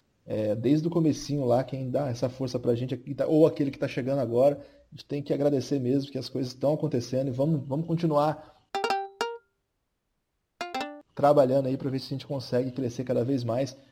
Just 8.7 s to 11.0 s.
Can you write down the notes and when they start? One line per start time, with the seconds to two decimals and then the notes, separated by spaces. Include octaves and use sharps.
8.75 G4
8.84 A#4
8.90 G4
9.21 A#4
10.61 F4
10.74 C4
10.81 D4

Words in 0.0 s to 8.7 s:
É, desde o comecinho lá, quem dá essa força pra gente, ou aquele que está chegando agora, a gente tem que agradecer mesmo que as coisas estão acontecendo e vamos, vamos continuar